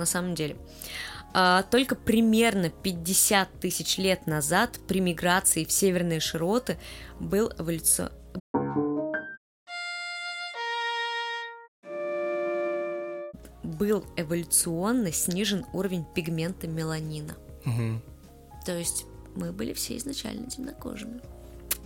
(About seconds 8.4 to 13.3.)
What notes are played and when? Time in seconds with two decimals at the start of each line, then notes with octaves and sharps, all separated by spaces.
8.54 C#2
8.76 D3
8.96 D#4
9.14 G6
9.69 F5
10.56 A#4
11.88 F4 D5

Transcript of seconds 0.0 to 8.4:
самом деле. А, только примерно 50 тысяч лет назад при миграции в северные широты был, эволюци-